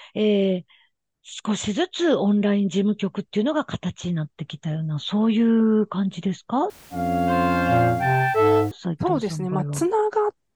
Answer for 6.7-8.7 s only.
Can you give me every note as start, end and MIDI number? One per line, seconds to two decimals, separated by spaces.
6.93 8.16 41
6.93 8.16 61
6.93 8.16 77
7.28 7.88 65
7.28 7.88 72
7.69 7.94 46
8.00 8.25 48
8.00 8.33 79
8.00 8.33 81
8.35 8.67 44
8.35 8.61 69
8.35 8.60 76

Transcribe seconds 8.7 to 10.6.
そうですね。まあ、つながっ